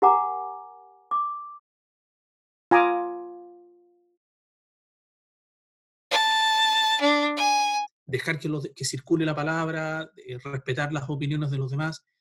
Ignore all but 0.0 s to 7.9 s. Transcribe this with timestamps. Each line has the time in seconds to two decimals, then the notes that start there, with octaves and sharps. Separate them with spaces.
0.02 G4 A#4 F#5 G#5 A#5 D6
1.11 D6
2.71 F4 G#5 A#5 D6 D#6
6.11 A5
7.01 D4
7.37 G#5